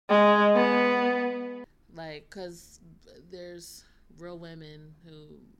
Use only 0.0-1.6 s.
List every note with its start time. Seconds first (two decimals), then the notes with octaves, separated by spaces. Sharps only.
0.10 G#3
0.55 B3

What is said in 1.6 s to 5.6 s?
like, cause there's real women who